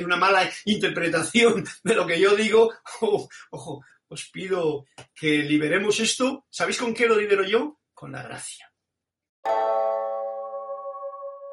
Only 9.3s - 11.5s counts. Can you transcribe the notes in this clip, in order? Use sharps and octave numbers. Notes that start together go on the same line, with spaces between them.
A3 C#5 E5 G5